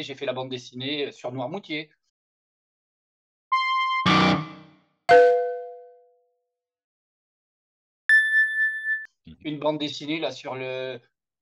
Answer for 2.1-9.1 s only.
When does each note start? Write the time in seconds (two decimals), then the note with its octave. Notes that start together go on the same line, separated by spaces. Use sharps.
3.52 C6
4.06 F#2 D#3 D6
5.09 B4 F5
8.09 A6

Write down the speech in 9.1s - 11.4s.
Mhm. une bande dessinée là sur le,